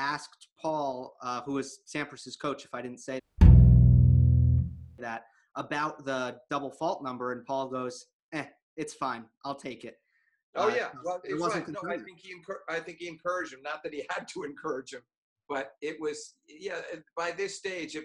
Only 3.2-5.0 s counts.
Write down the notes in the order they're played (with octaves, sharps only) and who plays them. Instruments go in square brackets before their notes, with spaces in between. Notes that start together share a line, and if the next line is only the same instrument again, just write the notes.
[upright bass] B1 E2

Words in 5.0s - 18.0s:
that, about the double fault number, and Paul goes, "Eh, it's fine. I'll take it." Oh uh, yeah, well, it wasn't. Right. No, I think he encur- I think he encouraged him. Not that he had to encourage him, but it was yeah. By this stage,